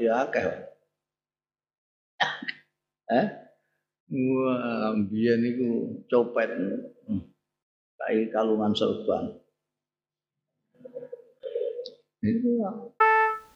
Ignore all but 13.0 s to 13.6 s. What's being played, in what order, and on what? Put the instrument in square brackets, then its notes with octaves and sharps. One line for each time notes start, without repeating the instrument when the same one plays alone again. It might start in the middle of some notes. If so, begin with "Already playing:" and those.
Already playing: [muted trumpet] A4